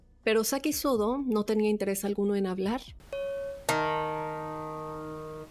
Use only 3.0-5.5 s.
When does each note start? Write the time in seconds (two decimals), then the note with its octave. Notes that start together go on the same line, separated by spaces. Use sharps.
3.13 C#5
3.69 D#3 A5 A#5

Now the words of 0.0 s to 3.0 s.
Pero Saki Sudo no tenía interés alguno en hablar